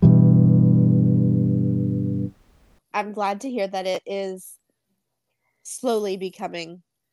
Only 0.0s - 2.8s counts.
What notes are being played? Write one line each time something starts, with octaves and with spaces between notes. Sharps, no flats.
G2 B2 E3 G3